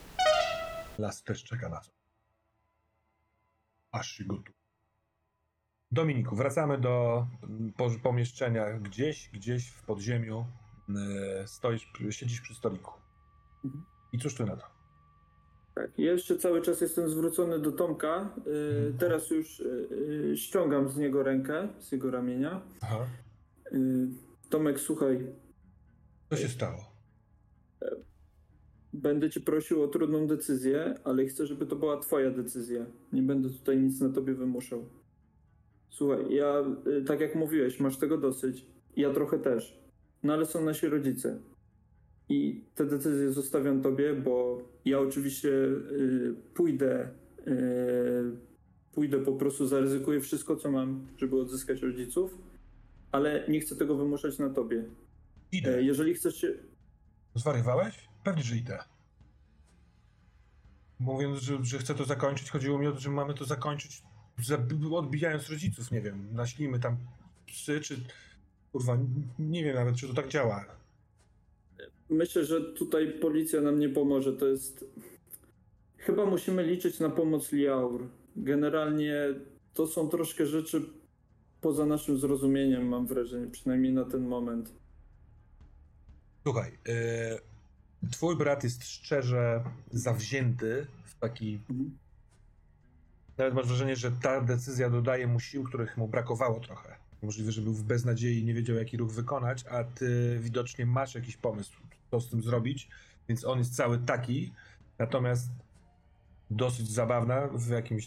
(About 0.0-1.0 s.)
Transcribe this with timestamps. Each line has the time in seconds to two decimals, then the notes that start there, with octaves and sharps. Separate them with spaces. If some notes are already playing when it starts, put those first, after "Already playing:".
0.19 F#5
0.26 D#5
0.32 F5
0.39 E5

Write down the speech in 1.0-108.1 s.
las też czeka na to. Aż się gotuje. Dominiku, wracamy do pomieszczenia gdzieś, gdzieś w podziemiu. E, stoisz, siedzisz przy stoliku. Mhm. I cóż tu na to? Tak, jeszcze cały czas jestem zwrócony do Tomka. Yy, teraz już yy, ściągam z niego rękę, z jego ramienia. Aha. Tomek, słuchaj. Co się stało? Będę cię prosił o trudną decyzję, ale chcę, żeby to była twoja decyzja. Nie będę tutaj nic na tobie wymuszał. Słuchaj, ja, tak jak mówiłeś, masz tego dosyć. Ja trochę też. No ale są nasi rodzice. I te decyzje zostawiam tobie, bo ja oczywiście y, pójdę, y, pójdę po prostu, zaryzykuję wszystko, co mam, żeby odzyskać rodziców, ale nie chcę tego wymuszać na tobie. Idę. E, jeżeli chcesz się... Zwariowałeś? Pewnie, że idę. Mówiąc, że, że chcę to zakończyć, chodziło mi o to, że mamy to zakończyć odbijając rodziców, nie wiem, naślimy tam psy, czy kurwa, nie wiem nawet, czy to tak działa. Myślę, że tutaj policja nam nie pomoże. To jest. Chyba musimy liczyć na pomoc Liaur. Generalnie to są troszkę rzeczy poza naszym zrozumieniem, mam wrażenie, przynajmniej na ten moment. Słuchaj, yy, twój brat jest szczerze zawzięty w taki. Mhm. Nawet masz wrażenie, że ta decyzja dodaje mu sił, których mu brakowało trochę. Możliwe, że był w beznadziei i nie wiedział, jaki ruch wykonać, a ty widocznie masz jakiś pomysł co z tym zrobić, więc on jest cały taki. Natomiast dosyć zabawna w jakimś